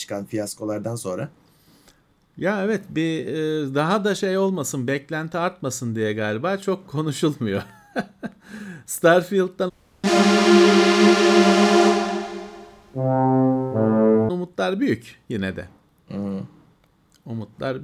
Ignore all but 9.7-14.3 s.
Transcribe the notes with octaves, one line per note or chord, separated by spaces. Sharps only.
G3 G#3 F4
C3
A2